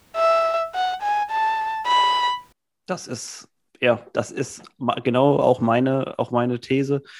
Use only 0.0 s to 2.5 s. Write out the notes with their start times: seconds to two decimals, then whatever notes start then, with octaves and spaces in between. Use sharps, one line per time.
0.17 E5
0.74 F#5
1.02 G#5
1.31 A5
1.87 B5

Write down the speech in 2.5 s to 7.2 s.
Das ist ja, das ist genau auch meine, auch meine These